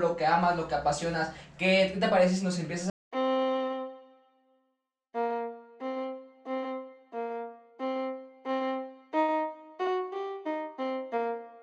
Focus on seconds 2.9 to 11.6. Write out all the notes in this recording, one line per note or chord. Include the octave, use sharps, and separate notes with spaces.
C4
A#3
C4
C4
A#3
C4
C4
D#4
F#4
G4
D#4
C4
A#3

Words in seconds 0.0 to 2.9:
lo que amas, lo que apasionas. ¿Qué, qué te parece si nos empiezas